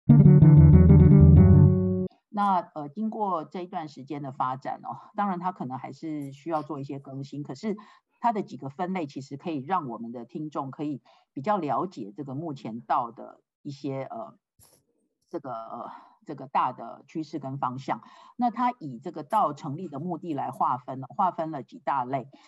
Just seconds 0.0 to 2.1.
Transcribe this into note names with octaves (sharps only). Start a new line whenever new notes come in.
D3 A#3
G3
D3 F#3
D3 E3
E2 E3
E2 F#3
D3 G3
F#3
D3
G3
E2
G2 F#3
D3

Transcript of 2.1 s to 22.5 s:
那呃，经过这一段时间的发展哦，当然它可能还是需要做一些更新，可是它的几个分类其实可以让我们的听众可以比较了解这个目前道的一些呃这个呃这个大的趋势跟方向。那它以这个道成立的目的来划分了，划分了几大类，